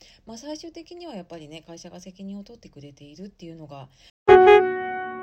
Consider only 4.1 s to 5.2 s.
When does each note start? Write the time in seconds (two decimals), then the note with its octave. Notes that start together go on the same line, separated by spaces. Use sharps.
4.29 F#4 G#4
4.47 G#4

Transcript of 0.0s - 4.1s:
まあ、最終的にはやっぱりね会社が責任を取ってくれているっていうのが